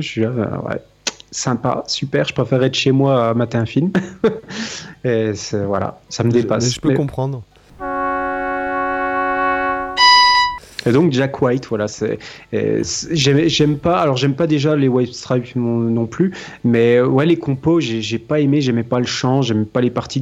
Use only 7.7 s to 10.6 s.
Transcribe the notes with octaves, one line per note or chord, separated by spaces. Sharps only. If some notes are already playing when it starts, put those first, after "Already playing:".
C#4 F#4
B5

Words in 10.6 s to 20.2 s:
Et donc Jack White, voilà, c'est, j'aime, pas, alors j'aime pas déjà les White Stripes non, non plus, mais ouais les compos, j'ai, pas aimé, j'aimais pas le chant, j'aimais pas les parties